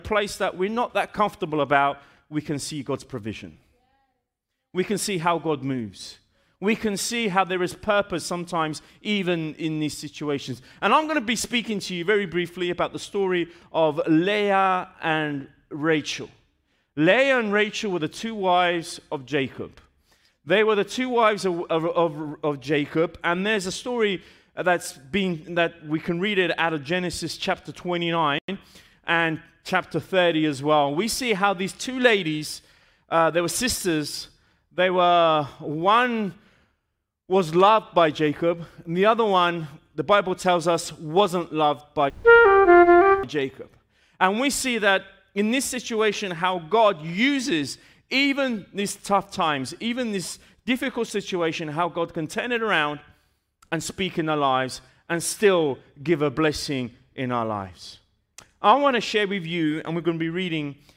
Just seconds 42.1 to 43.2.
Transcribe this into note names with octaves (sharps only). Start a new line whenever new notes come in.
A#4
G4
F4
F4
G4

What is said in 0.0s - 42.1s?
place that we're not that comfortable about, we can see God's provision. We can see how God moves. We can see how there is purpose sometimes, even in these situations. And I'm going to be speaking to you very briefly about the story of Leah and Rachel. Leah and Rachel were the two wives of Jacob. They were the two wives of, of, of, of Jacob, and there's a story that's been that we can read it out of Genesis chapter 29 and chapter 30 as well. We see how these two ladies, uh, they were sisters. They were, one was loved by Jacob, and the other one, the Bible tells us, wasn't loved by